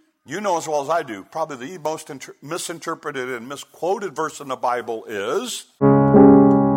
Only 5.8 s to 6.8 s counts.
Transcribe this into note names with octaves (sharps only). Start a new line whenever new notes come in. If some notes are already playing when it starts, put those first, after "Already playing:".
Already playing: C#3 G#3 C#4
G#3 C#4 G4